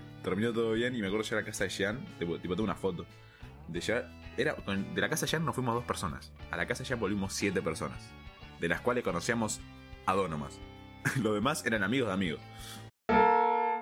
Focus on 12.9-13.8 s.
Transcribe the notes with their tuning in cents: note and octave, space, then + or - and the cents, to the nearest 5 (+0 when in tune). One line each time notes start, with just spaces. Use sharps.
A#3 +20 A4 +0